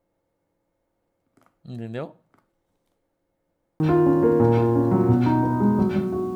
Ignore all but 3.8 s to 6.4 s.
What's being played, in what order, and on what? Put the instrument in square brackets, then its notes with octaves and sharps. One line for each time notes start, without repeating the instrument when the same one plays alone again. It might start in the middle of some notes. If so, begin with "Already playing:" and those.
Already playing: [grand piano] D#3
F4
C#4
A#3
A#2
F4
C#4
F#3
B2
D#4
B3
G#3
F#3
F#3
F#4